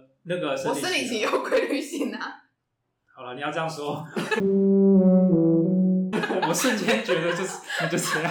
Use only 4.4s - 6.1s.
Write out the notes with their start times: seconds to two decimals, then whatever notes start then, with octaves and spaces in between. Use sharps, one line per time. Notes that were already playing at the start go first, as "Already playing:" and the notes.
Already playing: G3
4.94 F#3
5.30 E3
5.65 F#3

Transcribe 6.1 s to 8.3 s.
我瞬间觉得就是你就这样。